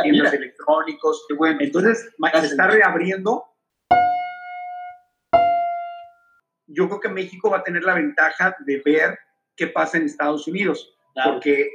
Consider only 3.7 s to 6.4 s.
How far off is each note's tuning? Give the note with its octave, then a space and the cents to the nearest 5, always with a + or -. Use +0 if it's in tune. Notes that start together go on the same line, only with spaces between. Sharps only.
F5 +45
F5 -15